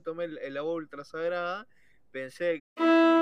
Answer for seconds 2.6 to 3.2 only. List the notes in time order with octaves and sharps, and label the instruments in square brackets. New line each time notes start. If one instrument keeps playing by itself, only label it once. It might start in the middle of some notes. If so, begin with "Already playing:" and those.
[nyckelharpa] E4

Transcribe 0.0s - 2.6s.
tome el, el agua ultra sagrada. Pensé